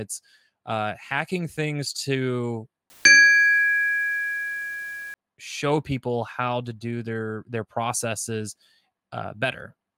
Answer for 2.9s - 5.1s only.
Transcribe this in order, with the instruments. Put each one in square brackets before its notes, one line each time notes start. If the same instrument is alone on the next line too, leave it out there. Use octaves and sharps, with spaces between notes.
[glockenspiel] G#6 D7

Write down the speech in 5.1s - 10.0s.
show people how to do their their processes uh, better.